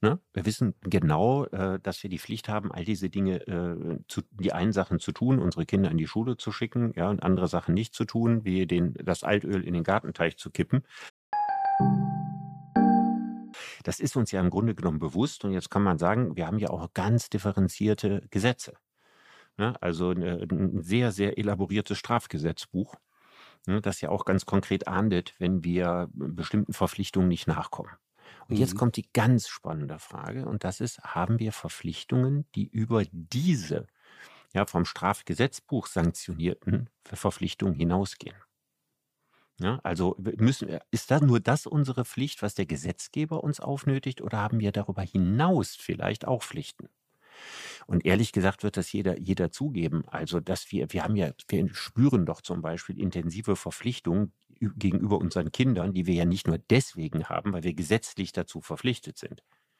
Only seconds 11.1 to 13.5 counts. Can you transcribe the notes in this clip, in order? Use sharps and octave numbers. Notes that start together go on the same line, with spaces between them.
G#5
G5
G5
C3 D#3 G3
G3 A#3 D4 G5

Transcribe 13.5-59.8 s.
Das ist uns ja im Grunde genommen bewusst. Und jetzt kann man sagen, wir haben ja auch ganz differenzierte Gesetze. Ne? Also eine, ein sehr, sehr elaboriertes Strafgesetzbuch, ne? das ja auch ganz konkret ahndet, wenn wir bestimmten Verpflichtungen nicht nachkommen. Und mhm. jetzt kommt die ganz spannende Frage und das ist, haben wir Verpflichtungen, die über diese ja, vom Strafgesetzbuch sanktionierten Verpflichtungen hinausgehen? Ja, also müssen, ist das nur das unsere Pflicht, was der Gesetzgeber uns aufnötigt, oder haben wir darüber hinaus vielleicht auch Pflichten? Und ehrlich gesagt wird das jeder, jeder zugeben. Also, dass wir, wir haben ja, wir spüren doch zum Beispiel intensive Verpflichtungen gegenüber unseren Kindern, die wir ja nicht nur deswegen haben, weil wir gesetzlich dazu verpflichtet sind.